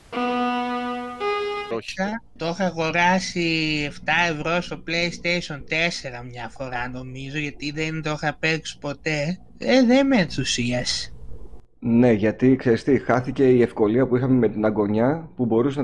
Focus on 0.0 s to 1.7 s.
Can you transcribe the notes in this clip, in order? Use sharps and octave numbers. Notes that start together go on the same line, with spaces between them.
B3
G#4